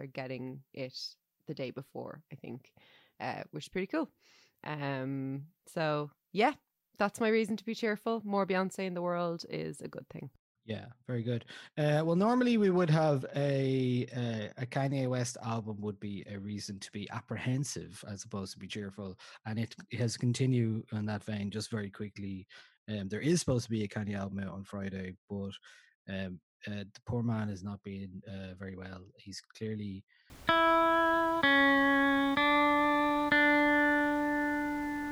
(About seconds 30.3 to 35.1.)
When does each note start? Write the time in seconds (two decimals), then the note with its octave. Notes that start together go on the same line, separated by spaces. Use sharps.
30.49 E4
31.43 C#4
32.37 D4
33.32 D4